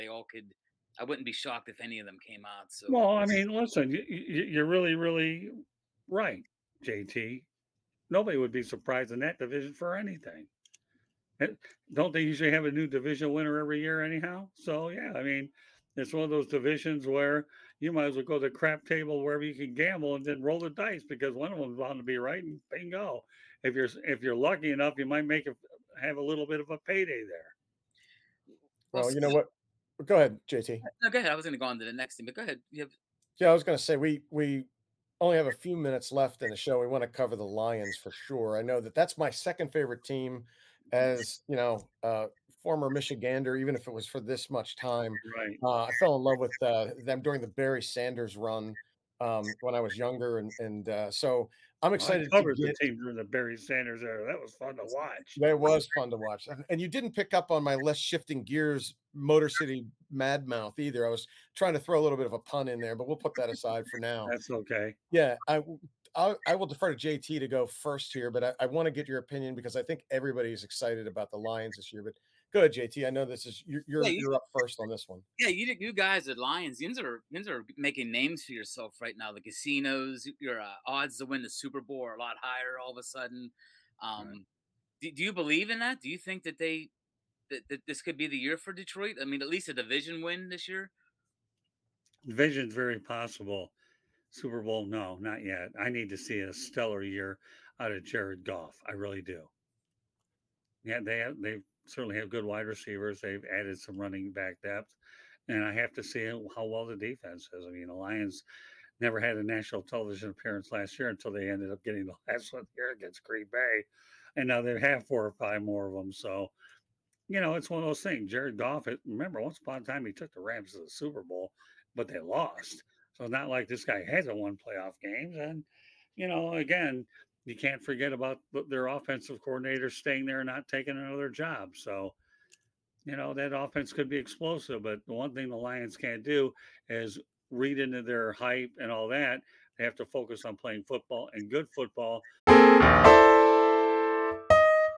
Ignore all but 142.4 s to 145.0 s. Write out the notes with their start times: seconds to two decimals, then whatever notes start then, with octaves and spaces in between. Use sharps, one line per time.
142.47 A#3 C4 G#4 A4
142.80 A#1 D#2
143.04 E4 A4 C5 D5 E5
144.50 D#5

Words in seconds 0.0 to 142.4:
They all could I wouldn't be shocked if any of them came out. So Well, I mean, listen, you're really really right, JT. Nobody would be surprised in that division for anything don't they usually have a new division winner every year anyhow? So yeah, I mean, it's one of those divisions where you might as well go to the crap table wherever you can gamble and then roll the dice because one of them's bound to be right and bingo. If you're if you're lucky enough, you might make it have a little bit of a payday there. Well, you know what? Go ahead, JT. No, go ahead. I was going to go on to the next thing, but go ahead. You have... Yeah, I was going to say we we only have a few minutes left in the show. We want to cover the Lions for sure. I know that that's my second favorite team as you know, uh, former Michigander, even if it was for this much time. Right. Uh, I fell in love with uh, them during the Barry Sanders run um, when I was younger, and and uh, so I'm excited. I covered get, the team during the Barry Sanders era. That was fun to watch. That was fun to watch, and you didn't pick up on my less shifting gears Motor City Mad Mouth either. I was trying to throw a little bit of a pun in there, but we'll put that aside for now. That's okay. Yeah, I I'll, I will defer to JT to go first here, but I, I want to get your opinion because I think everybody's excited about the Lions this year. But go ahead, JT. I know this is you're you're, yeah, you, you're up first on this one. Yeah, you you guys at Lions, you are you are making names for yourself right now. The casinos, your uh, odds to win the Super Bowl are a lot higher all of a sudden. Um, right. do, do you believe in that? Do you think that they that, that this could be the year for Detroit? I mean, at least a division win this year. Division's very possible. Super Bowl, no, not yet. I need to see a stellar year out of Jared Goff. I really do. Yeah, they have, they certainly have good wide receivers. They've added some running back depth, and I have to see how well the defense is. I mean, the Lions never had a national television appearance last year until they ended up getting the last one here against Green Bay, and now they have four or five more of them. So, you know, it's one of those things. Jared Goff. Remember, once upon a time, he took the Rams to the Super Bowl, but they lost. So it's not like this guy hasn't won playoff games. And, you know, again, you can't forget about their offensive coordinator staying there and not taking another job. So, you know, that offense could be explosive. But the one thing the Lions can't do is read into their hype and all that. They have to focus on playing football and good football,